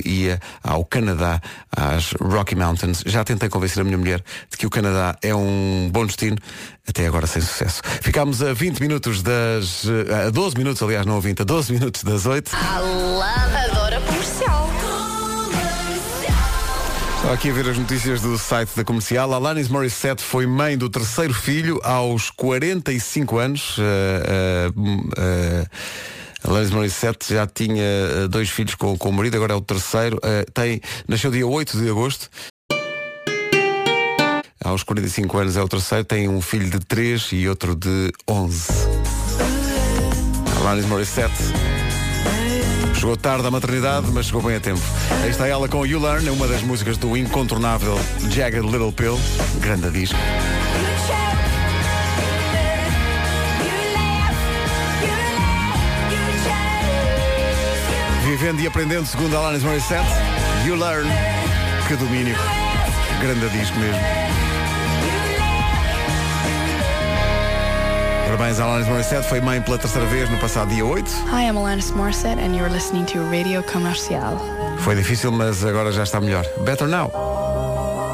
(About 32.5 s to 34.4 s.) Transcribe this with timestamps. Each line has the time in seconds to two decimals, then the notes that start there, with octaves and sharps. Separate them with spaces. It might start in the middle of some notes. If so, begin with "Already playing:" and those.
32.70 D5
33.27 G#4
33.52 G4
33.86 A#4
34.19 D4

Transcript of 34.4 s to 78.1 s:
aos 45 anos é o terceiro. Tem um filho de 3 e outro de 11. Alanis Morissette. Chegou tarde à maternidade, mas chegou bem a tempo. Aí está ela com You Learn, uma das músicas do incontornável Jagged Little Pill. Grande disco. Vivendo e aprendendo, segundo Alanis Morissette, You Learn. Que domínio. Grande disco mesmo. Parabéns a Alanis Morissette, foi mãe pela terceira vez no passado dia 8. Hi, I'm Alanis Morissette and you're listening to Radio Comercial. Foi difícil, mas agora já está melhor. Better Now.